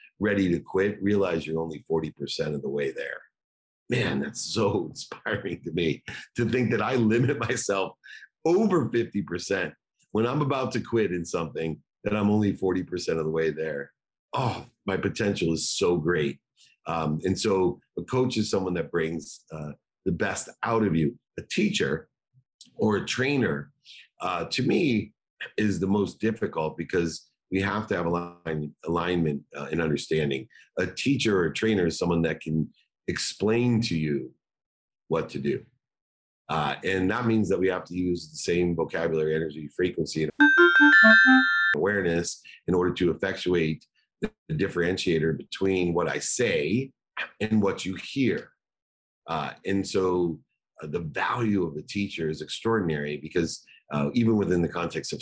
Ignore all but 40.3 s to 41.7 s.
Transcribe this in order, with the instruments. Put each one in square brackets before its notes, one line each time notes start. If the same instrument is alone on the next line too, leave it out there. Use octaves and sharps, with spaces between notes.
[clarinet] D4 [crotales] G6
[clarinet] F4 [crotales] F6
[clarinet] D4 [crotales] G6
[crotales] A6
[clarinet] A3
[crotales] G6
[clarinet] C4